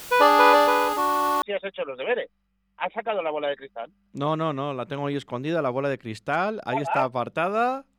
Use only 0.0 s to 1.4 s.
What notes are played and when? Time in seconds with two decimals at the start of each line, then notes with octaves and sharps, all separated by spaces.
0.11 B4
0.20 D4 G#4 D5
0.39 B4
0.53 D5
0.67 B4
0.96 D4 F#4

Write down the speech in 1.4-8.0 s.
si has hecho los deberes. ¿Has sacado la bola de cristal? No, no, no, la tengo ahí escondida, la bola de cristal, ahí está apartada.